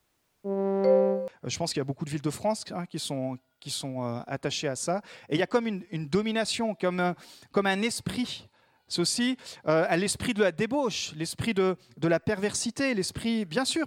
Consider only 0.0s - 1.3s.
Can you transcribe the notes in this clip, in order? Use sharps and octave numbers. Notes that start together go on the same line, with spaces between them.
G3
C5